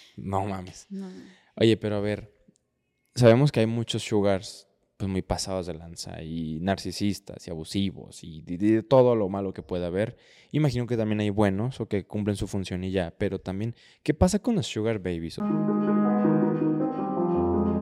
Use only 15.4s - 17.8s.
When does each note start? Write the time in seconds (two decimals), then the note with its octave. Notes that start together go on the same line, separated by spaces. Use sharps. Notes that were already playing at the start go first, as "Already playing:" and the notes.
Already playing: G#3
15.50 D#3
15.68 G#3
15.87 G#3
16.05 B3
16.24 D#3
16.42 D#3
16.61 D#3
16.80 C4
16.98 G3
17.17 F3
17.35 F2
17.53 G#3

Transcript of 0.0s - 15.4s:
No mames. No. Oye, pero a ver, sabemos que hay muchos sugars pues muy pasados de lanza y narcisistas y abusivos y de, todo lo malo que pueda haber. Imagino que también hay buenos o que cumplen su función y ya, pero también, ¿qué pasa con las sugar babies?